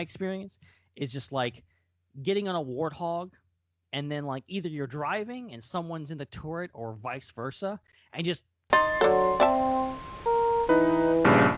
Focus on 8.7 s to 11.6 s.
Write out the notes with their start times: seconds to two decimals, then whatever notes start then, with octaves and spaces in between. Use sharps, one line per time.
8.73 D#4 C6 A6
9.01 D3 F#3 A4
9.40 C4 D5 E5 A5
10.26 A#4
10.69 E3 D#4 B4
11.25 A#1 G2 C#3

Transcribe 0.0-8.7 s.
experience, is just like getting on a warthog and then like either you're driving and someone's in the turret or vice versa, and just